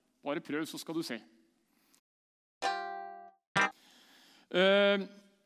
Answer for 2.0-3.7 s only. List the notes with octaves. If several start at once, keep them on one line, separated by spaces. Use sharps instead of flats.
G3 F4 G4
D#3 G3 C4 G#4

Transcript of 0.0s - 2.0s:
Bare prøv, så skal du se.